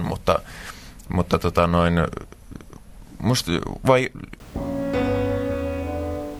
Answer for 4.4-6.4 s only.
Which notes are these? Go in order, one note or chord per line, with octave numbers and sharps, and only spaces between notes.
A#1 B2 C#4
G1 G2 G#3 B3
E2
D3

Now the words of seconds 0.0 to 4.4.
mutta, mutta tota noin, musta, vai